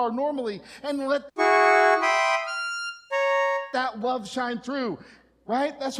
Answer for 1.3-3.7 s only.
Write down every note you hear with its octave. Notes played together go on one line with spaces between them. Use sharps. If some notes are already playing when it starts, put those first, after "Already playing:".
E4 F#4 G#4 C#6
E5 G5 B5 C6 D#6
F6
C#5 A#5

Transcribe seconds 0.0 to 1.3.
are normally and let